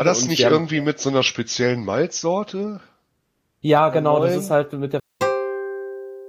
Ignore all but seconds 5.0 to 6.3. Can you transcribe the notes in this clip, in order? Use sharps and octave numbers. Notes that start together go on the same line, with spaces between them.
G4 C5